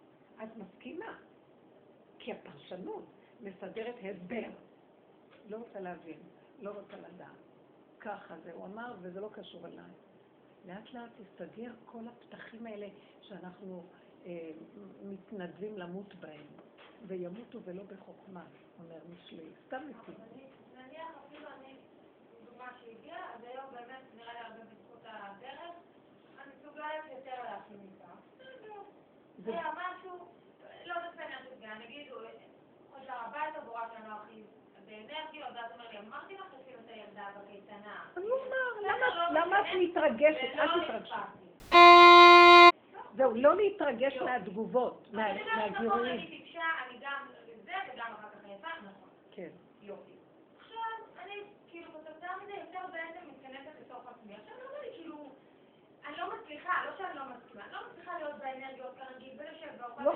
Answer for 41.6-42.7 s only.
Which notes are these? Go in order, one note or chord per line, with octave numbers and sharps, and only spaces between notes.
F4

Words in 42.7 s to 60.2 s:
זהו, לא להתרגש מהתגובות, מהגירויים. אני טיפשה, אני גם זה וגם אחר כך יפה, נכון. כן. יופי. עכשיו, אני כאילו כתוצאה מזה יותר בעצם מתכנסת לתוך עצמי. עכשיו אני אומרת, כאילו, אני לא מצליחה, לא שאני לא מסכימה, אני לא מצליחה להיות באנרגיות כרגיל ולשב לא